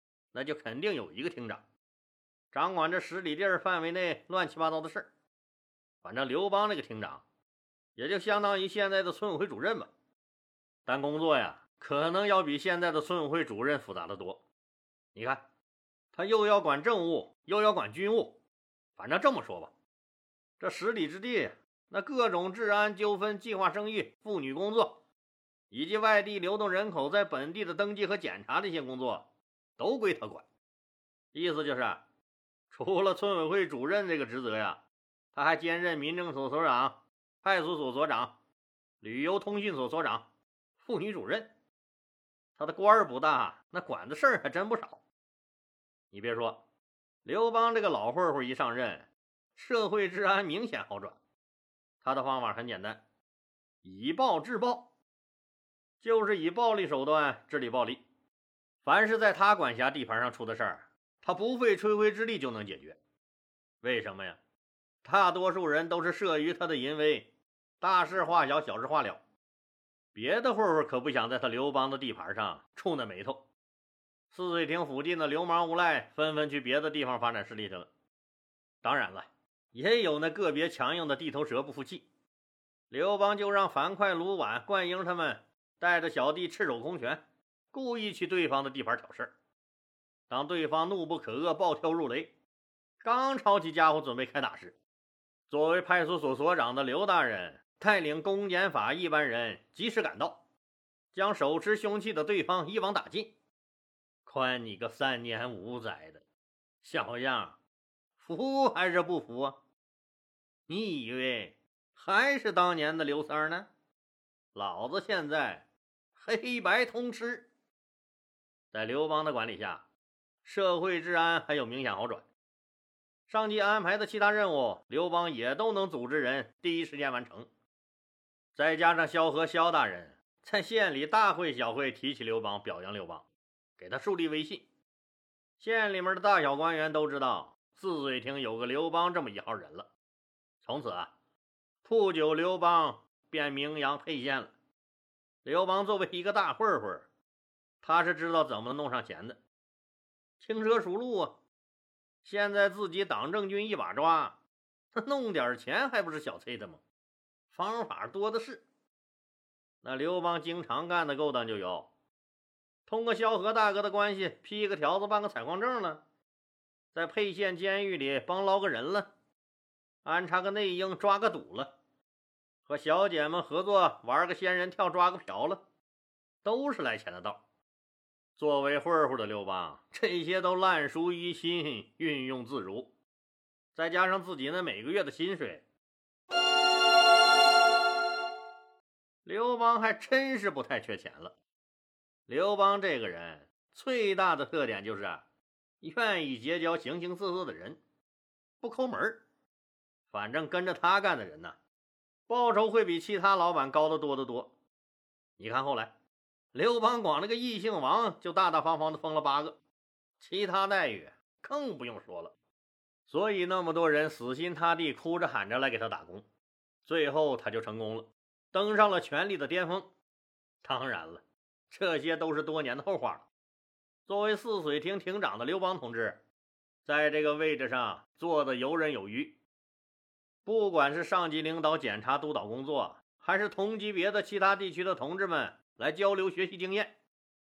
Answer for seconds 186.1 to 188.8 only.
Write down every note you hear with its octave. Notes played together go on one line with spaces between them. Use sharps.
F#4 A4 F5 F6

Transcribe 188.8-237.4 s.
刘邦还真是不太缺钱了。刘邦这个人最大的特点就是愿意结交形形色色的人，不抠门儿。反正跟着他干的人呢，报酬会比其他老板高得多得多。你看后来，刘邦光那个异姓王就大大方方的封了八个，其他待遇更不用说了。所以那么多人死心塌地、哭着喊着来给他打工，最后他就成功了，登上了权力的巅峰。当然了，这些都是多年的后话了。作为泗水亭亭长的刘邦同志，在这个位置上坐的游刃有余。不管是上级领导检查督导工作，还是同级别的其他地区的同志们来交流学习经验，